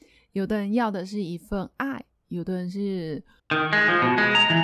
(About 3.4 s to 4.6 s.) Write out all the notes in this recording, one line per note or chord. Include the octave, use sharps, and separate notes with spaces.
D#3
G#3
F3
B2
G#3
A#5
E3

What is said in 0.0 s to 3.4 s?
有的人要的是一份爱；有的人是